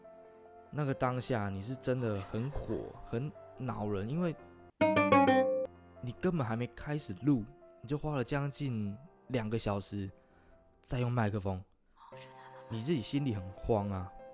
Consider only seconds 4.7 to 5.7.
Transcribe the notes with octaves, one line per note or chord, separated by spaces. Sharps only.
D#4
D4
C#4
C4